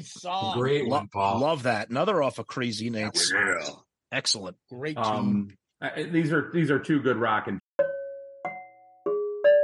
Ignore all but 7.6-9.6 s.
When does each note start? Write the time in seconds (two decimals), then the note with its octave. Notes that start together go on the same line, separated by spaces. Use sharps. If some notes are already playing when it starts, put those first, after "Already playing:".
7.79 C#5
8.45 F#5
9.06 G#4
9.44 D5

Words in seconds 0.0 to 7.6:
Nice song. great Lo- one, Paul. Love that. Another off of Crazy Nights. Excellent. Great tune. Um, I- these are these are two good rockin'